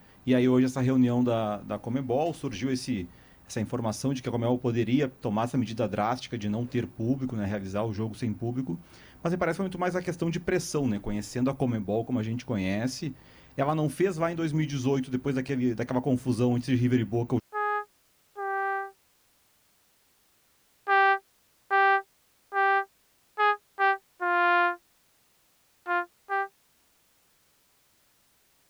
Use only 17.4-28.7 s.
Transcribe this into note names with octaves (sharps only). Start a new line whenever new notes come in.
G#4
G4
G4
G4
G4
G#4
G4
F4
F4
G4